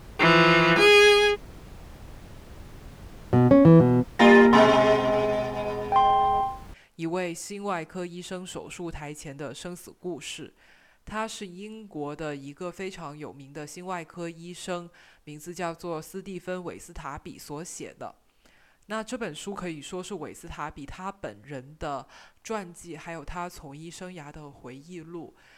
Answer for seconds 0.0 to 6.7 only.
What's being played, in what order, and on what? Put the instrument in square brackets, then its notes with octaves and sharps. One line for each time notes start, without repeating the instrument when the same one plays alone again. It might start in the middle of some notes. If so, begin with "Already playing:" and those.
[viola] E3 F3
G#4 G#5
[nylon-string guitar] B2
C#4
E3
B2
[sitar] G3 F4 [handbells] A#3 A#5 A#6
[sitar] B2 G#3 [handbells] C6
[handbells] G5 C6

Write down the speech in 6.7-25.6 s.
一位心外科医生手术台前的生死故事》。他是英国的一个非常有名的心外科医生，名字叫做斯蒂芬·韦斯塔比所写的。那这本书可以说是韦斯塔比他本人的传记，还有他从医生涯的回忆录。